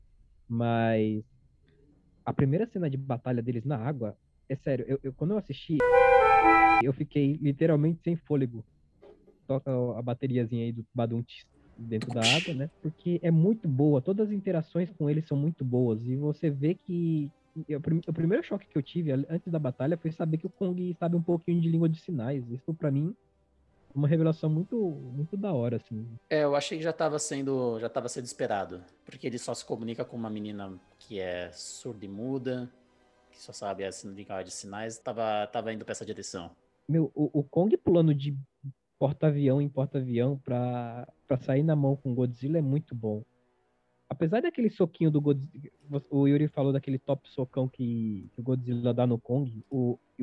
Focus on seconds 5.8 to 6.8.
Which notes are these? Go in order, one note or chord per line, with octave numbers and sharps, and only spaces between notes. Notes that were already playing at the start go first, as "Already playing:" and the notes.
Already playing: B4
C5 G5
A4
E4